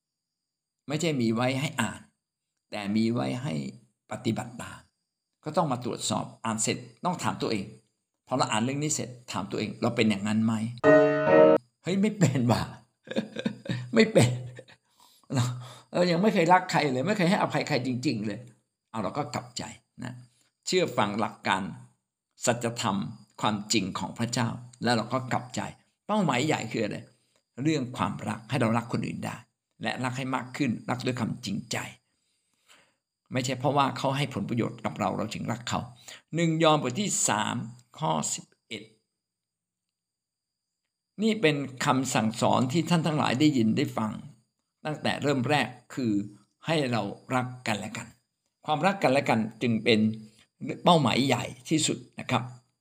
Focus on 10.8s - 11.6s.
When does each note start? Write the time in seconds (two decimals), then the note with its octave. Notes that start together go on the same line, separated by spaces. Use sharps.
10.84 D3 D#5
11.27 F#3 A#3 D#4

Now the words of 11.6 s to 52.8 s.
เฮ้ยไม่เป็นว่ะไม่เป็นเรายังไม่เคยรักใครเลย ไม่เคยให้อภัยใครจริง ๆ เลยเอาเราก็กลับใจนะเชื่อฟังหลักการสัจธรรมความจริงของพระเจ้าแล้วเราก็กลับใจเป้าหมายใหญ่คืออะไรเรื่องความรักให้เรารักคนอื่นได้และรักให้มากขึ้นรักด้วยคำจริงใจไม่ใช่เพราะว่าเขาให้ผลประโยชน์กับเราเราจึงรักเขาหนึ่งยอห์นบทที่สามข้อสิบเอ็ดนี่เป็นคำสั่งสอนที่ท่านทั้งหลายได้ยินได้ฟังตั้งแต่เริ่มแรกคือให้เรารักกันและกันความรักกันและกันจึงเป็นเป้าหมายใหญ่ที่สุดนะครับ